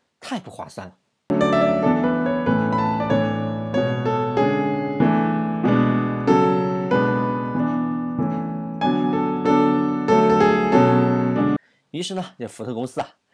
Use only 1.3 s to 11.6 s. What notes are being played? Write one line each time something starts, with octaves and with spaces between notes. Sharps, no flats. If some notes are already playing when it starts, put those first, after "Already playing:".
Already playing: D3 F#3 A3 C#4
D5
E5
D5
E3 B3 D4 A4
B4
C#5
A2 E3 A3 C#4 B4
B5
A5
D5
A2 E3 A3 D4 C#5
B2 G#3 B3 C#5
A4
D3 G#3 C#4 G#4
E3 A3 D4
B2 G#3 B3 D4
C#3 F#3 C#4 A4
B2 G#3 B3 D4 B4
E3 B3 D4
E3 A3 C#4
D3 F#3 B3 D4 G#5
A4
D3 F#3 B3 D4 A4
D3 F#3 A3 A4
A4
G#4
B2 F#3 C#4 A4
D3 G#3 D4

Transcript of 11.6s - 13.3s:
于是呢，这福特公司啊，